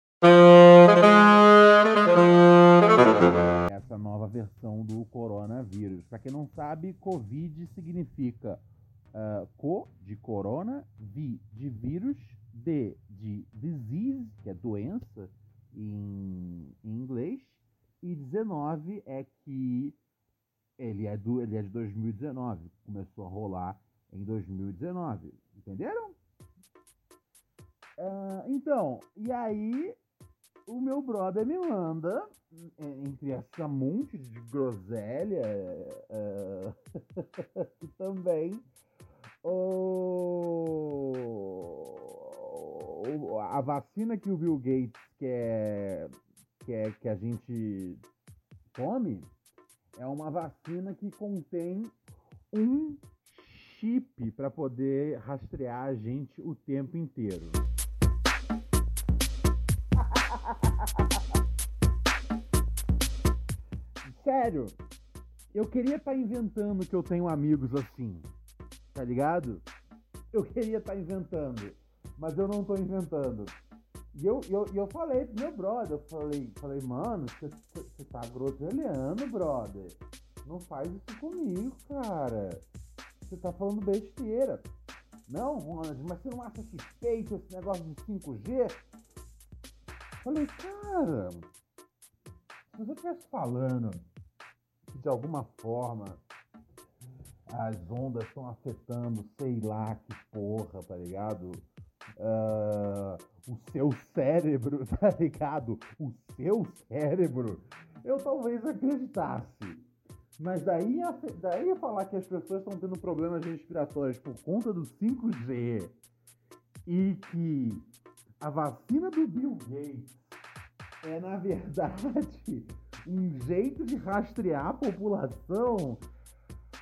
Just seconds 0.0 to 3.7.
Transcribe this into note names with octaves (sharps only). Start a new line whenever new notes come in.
F3
G#3
F3
G#3
A3
G#3
F3
F3
G#3
A3
B2
A2
G#2
F2
F2